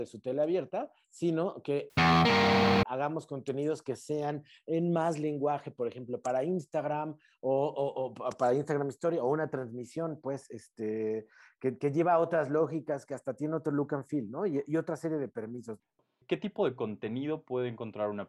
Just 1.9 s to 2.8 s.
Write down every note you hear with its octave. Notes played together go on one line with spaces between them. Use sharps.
E2
G2 A#3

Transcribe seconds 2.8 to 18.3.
hagamos contenidos que sean en más lenguaje, por ejemplo, para Instagram o, para Instagram Story o una transmisión, pues, este, que, lleva otras lógicas, que hasta tiene otro look and feel, ¿no? Y otra serie de permisos. ¿Qué tipo de contenido puede encontrar una